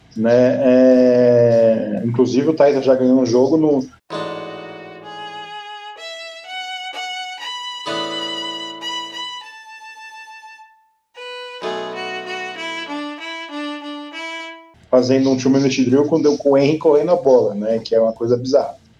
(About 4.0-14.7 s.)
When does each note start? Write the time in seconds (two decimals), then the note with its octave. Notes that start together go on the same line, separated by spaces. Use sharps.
4.11 A1 G#2 G#3 D4 F#4
5.04 G#4
5.98 E5
6.45 F#5
6.93 F#5
7.39 B5
7.86 A2 E3 B3 D4 G#4 B5
8.81 B5
9.12 B5
9.43 A5
11.15 B4
11.62 B1 B2 A3 G#4
11.94 F#4
12.25 F#4
12.57 E4
12.88 D4
13.19 E4
13.50 D4
13.82 D4
14.13 E4